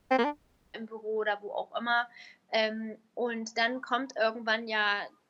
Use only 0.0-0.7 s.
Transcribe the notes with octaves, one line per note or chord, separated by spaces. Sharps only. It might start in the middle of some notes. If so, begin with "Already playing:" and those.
C4
A#3
D4